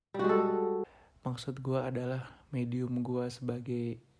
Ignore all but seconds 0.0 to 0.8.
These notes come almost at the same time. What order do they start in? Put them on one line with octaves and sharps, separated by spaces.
G3 F#4 G#3 A4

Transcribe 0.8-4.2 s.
maksud gue adalah medium gue sebagai